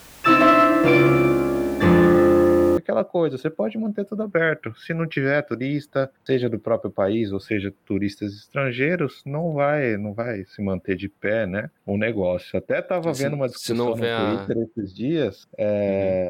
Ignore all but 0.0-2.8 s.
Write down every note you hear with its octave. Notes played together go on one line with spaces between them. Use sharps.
C4 D#4 E4 E6 A6 E7
D4 C5 E5
C#2 F4 D5 D7
F2 G#3 D4 A6